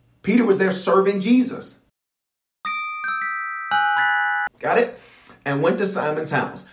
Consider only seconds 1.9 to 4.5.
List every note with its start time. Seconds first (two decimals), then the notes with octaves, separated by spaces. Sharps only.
2.65 D#6 A#6 D7
3.04 E6 G6
3.22 B6
3.71 G#5 E6 F#6 G6 F#7
3.97 B5 F#6 G#6 A6 B6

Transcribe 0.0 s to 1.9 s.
Peter was there serving Jesus.